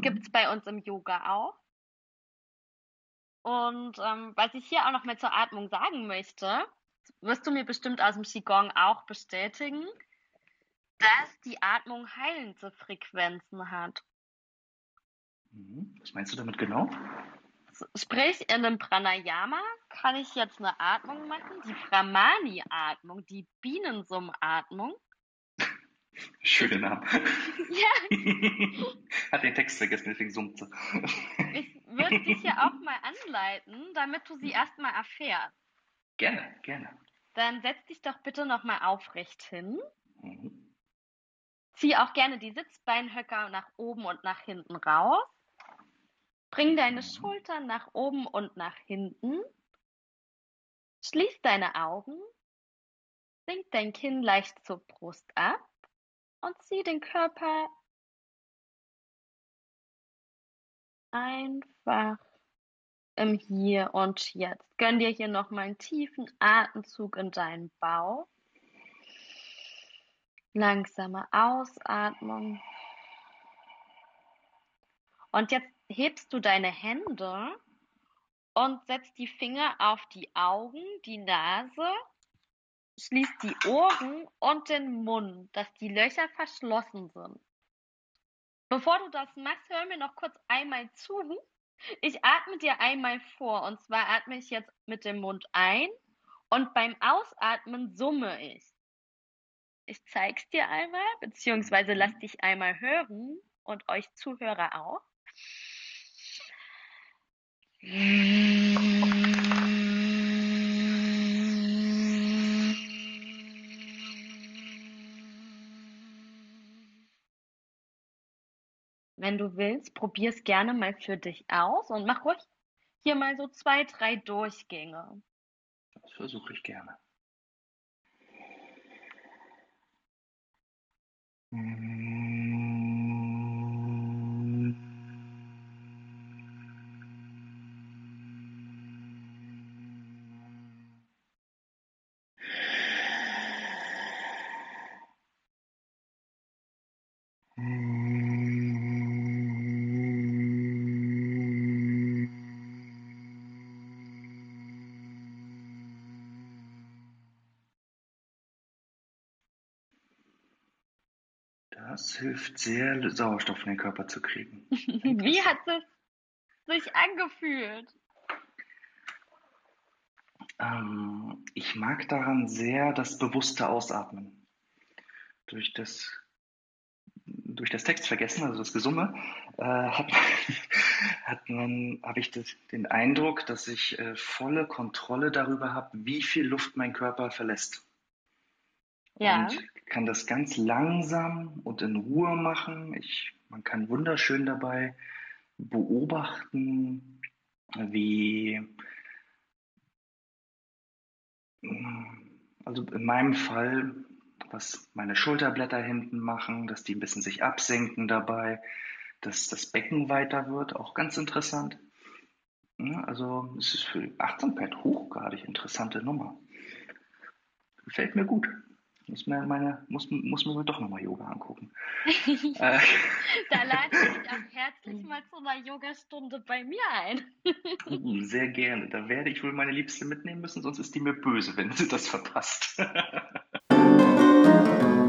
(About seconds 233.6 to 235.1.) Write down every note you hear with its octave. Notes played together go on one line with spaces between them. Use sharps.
B2 D3 G3 C4 D4 A4
B1 B3 C5
D4 F#4 C5
F3 G#3 D#4
D#2 A3
G#2 B2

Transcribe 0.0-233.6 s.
gibt es bei uns im Yoga auch. Und ähm, was ich hier auch noch mal zur Atmung sagen möchte, wirst du mir bestimmt aus dem Qigong auch bestätigen, dass die Atmung heilende Frequenzen hat. Mhm. Was meinst du damit genau? Sprich, in einem Pranayama kann ich jetzt eine Atmung machen, die Brahmani-Atmung, die Bienensummatmung. Schöner Name. Ja, Hat den Text vergessen, deswegen summt sie. ich würde dich ja auch mal anleiten, damit du sie erstmal erfährst. Gerne, gerne. Dann setz dich doch bitte nochmal aufrecht hin. Mhm. Zieh auch gerne die Sitzbeinhöcker nach oben und nach hinten raus. Bring deine Schultern nach oben und nach hinten. Schließ deine Augen. Senk dein Kinn leicht zur Brust ab und zieh den Körper einfach im Hier und Jetzt. Gönn dir hier nochmal einen tiefen Atemzug in deinen Bauch. Langsame Ausatmung. Und jetzt hebst du deine Hände und setzt die Finger auf die Augen, die Nase, schließt die Ohren und den Mund, dass die Löcher verschlossen sind. Bevor du das machst, hör mir noch kurz einmal zu. Ich atme dir einmal vor und zwar atme ich jetzt mit dem Mund ein und beim Ausatmen summe ich. Ich zeig's dir einmal, beziehungsweise lass dich einmal hören und euch Zuhörer auch. Wenn du willst, probier's gerne mal für dich aus und mach ruhig hier mal so zwei, drei Durchgänge. Das versuche ich gerne. Das hilft sehr, Sauerstoff in den Körper zu kriegen. Wie hat es sich angefühlt? Ähm, ich mag daran sehr das bewusste Ausatmen. Durch das, durch das Textvergessen, also das Gesumme, äh, hat, hat man, habe ich das, den Eindruck, dass ich äh, volle Kontrolle darüber habe, wie viel Luft mein Körper verlässt. Ja. Und kann das ganz langsam und in Ruhe machen. Ich, man kann wunderschön dabei beobachten, wie, also in meinem Fall, was meine Schulterblätter hinten machen, dass die ein bisschen sich absenken dabei, dass das Becken weiter wird, auch ganz interessant. Also es ist für Achtsamkeit hochgradig interessante Nummer. Gefällt mir gut. Muss mir, meine, muss, muss mir doch nochmal Yoga angucken. äh. Da lade ich dich auch herzlich mal zu einer Yogastunde bei mir ein. Uh, sehr gerne. Da werde ich wohl meine Liebste mitnehmen müssen, sonst ist die mir böse, wenn sie das verpasst.